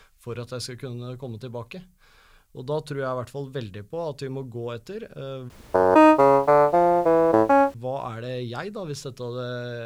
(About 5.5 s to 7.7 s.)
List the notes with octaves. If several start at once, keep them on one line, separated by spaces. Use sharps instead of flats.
F#2
D#4
C#3
D3
F3
E3
A2
C#4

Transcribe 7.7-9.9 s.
hva er det jeg, da, hvis dette hadde